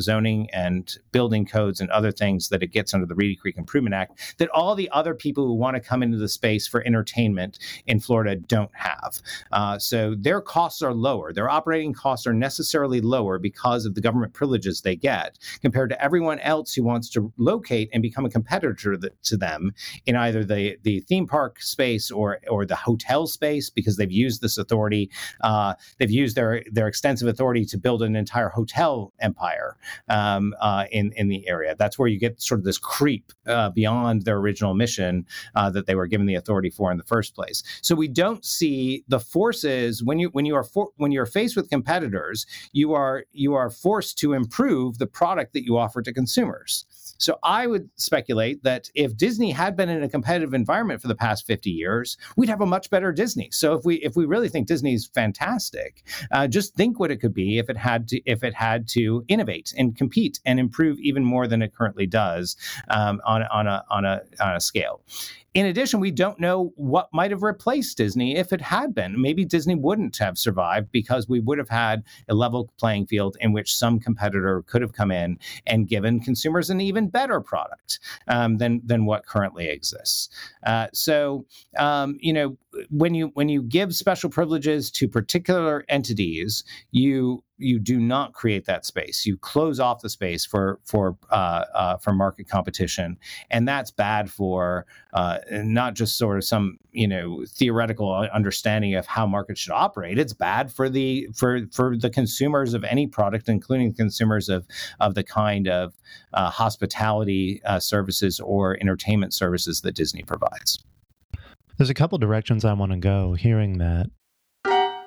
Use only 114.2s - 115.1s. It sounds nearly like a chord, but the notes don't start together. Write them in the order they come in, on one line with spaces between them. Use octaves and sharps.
G4 A#5 F#5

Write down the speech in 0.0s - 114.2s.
zoning and building codes and other things that it gets under the Reedy Creek Improvement Act that all the other people who want to come into the space for entertainment in Florida don't have. Uh, so their costs are lower. Their operating costs are necessarily lower because of the government privileges they get get compared to everyone else who wants to locate and become a competitor to them in either the, the theme park space or, or the hotel space because they've used this authority. Uh, they've used their, their extensive authority to build an entire hotel empire um, uh, in, in the area. That's where you get sort of this creep uh, beyond their original mission uh, that they were given the authority for in the first place. So we don't see the forces when you when you are for, when you're faced with competitors, you are you are forced to improve the the product that you offer to consumers. So I would speculate that if Disney had been in a competitive environment for the past 50 years, we'd have a much better Disney. So if we if we really think Disney's fantastic, uh, just think what it could be if it had to if it had to innovate and compete and improve even more than it currently does um, on on a on a on a scale. In addition, we don't know what might have replaced Disney if it had been. Maybe Disney wouldn't have survived because we would have had a level playing field in which some competitor could have come in and given consumers an even better product um, than than what currently exists. Uh, so, um, you know, when you when you give special privileges to particular entities, you you do not create that space. You close off the space for for uh, uh, for market competition, and that's bad for uh, not just sort of some you know theoretical understanding of how markets should operate. It's bad for the for for the consumers of any product, including consumers of of the kind of uh, hospitality uh, services or entertainment services that Disney provides. There's a couple directions I want to go hearing that.